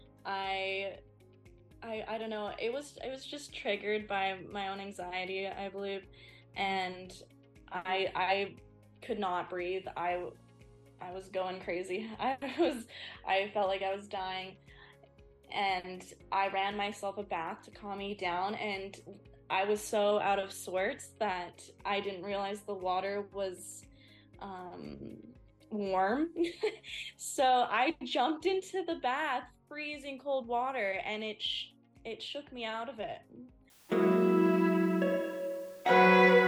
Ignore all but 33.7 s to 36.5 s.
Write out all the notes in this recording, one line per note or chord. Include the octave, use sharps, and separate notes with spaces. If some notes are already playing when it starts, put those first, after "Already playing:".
F#3 G#3 A#3 E4
C#5
F#3 B4 C5 F#5